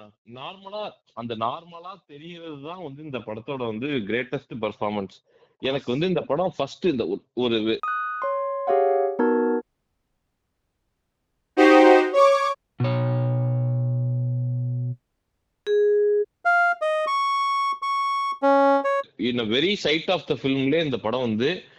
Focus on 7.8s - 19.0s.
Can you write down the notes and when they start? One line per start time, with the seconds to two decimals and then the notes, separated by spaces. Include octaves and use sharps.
7.83 D#6 F#6
8.22 C#5 C6
8.67 G4 G#4 C#5 F5 F#5
9.19 B3 D#4 F#4 A#4 A5 G#6
11.57 D#4 F#4 G4 C5
12.13 C#5 C#6 D6
12.80 B2 C#5
15.67 G#4
16.45 F5
16.82 D#5
17.07 C#6
17.82 C#6
18.42 C#4
18.84 C#5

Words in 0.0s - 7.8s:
நார்மலா அந்த நார்மலா தெரியறது தான் வந்து இந்த படத்தோட வந்து கிரேட்டஸ்ட் பெர்ஃபார்மன்ஸ் எனக்கு வந்து இந்த படம் ஃபர்ஸ்ட் இந்த ஒரு-